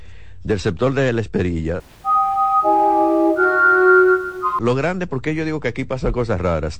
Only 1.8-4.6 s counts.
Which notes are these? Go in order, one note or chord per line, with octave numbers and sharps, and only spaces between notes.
G5 D#6
E4 G4 D#5 G#5
F#4 F6 F#6
C6 D#6